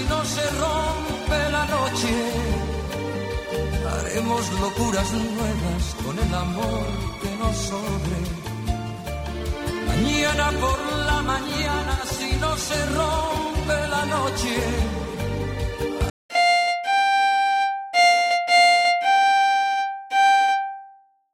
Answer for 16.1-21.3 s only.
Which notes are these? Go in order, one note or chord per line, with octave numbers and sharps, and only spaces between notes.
F5
G5
F5
F5
G5
G5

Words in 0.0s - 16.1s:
no se rompe la noche, haremos locuras nuevas con el amor que nos sobre. Mañana por la mañana, si no se rompe la noche,